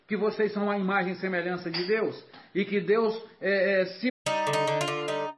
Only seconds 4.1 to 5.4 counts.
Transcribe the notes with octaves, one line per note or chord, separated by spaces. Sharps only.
G3 D#4
D3
D#4
D3
F4
D3
G3 D#4